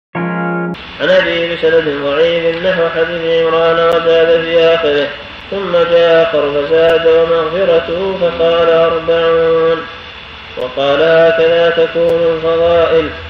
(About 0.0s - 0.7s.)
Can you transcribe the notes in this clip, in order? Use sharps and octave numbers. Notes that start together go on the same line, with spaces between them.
F3 G#3 C#4 F4 A#4 C#5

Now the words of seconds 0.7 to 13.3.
عن أبيه بسند ضعيف نحو حديث عمران وزاد في آخره. ثم جاء آخر فزاد ومغفرته فقال أربعون. وقال هكذا تكون الفضائل.